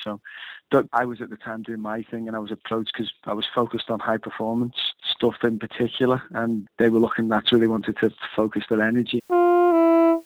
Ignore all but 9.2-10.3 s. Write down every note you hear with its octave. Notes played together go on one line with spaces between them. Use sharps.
F4
E4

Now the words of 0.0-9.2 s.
So but I was at the time doing my thing and I was approached because I was focused on high performance stuff in particular. And they were looking, that's where they wanted to focus their energy.